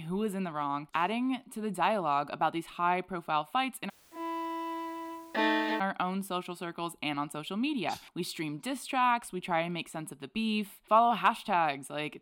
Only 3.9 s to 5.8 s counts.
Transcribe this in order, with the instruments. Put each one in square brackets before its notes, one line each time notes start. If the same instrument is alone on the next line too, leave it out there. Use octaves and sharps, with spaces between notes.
[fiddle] E4
A3 D#4